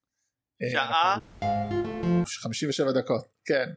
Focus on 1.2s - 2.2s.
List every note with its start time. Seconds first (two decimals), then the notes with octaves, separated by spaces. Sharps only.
1.42 G#2 G#3 F5
1.71 F4
1.85 A3
2.03 F3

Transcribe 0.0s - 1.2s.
אה, שעה?